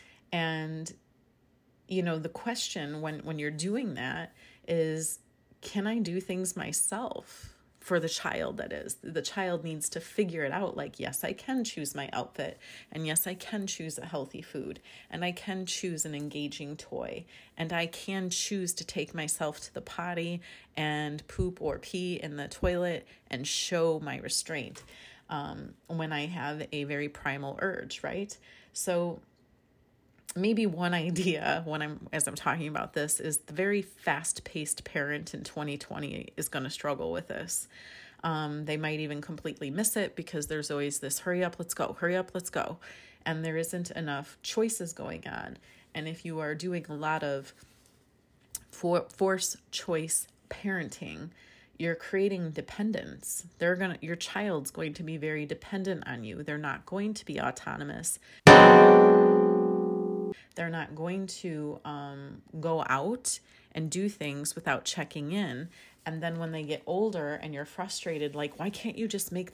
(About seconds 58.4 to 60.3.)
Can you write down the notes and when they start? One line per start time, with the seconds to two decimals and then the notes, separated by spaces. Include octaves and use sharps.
58.47 F#3 G#3 B3 C4 D4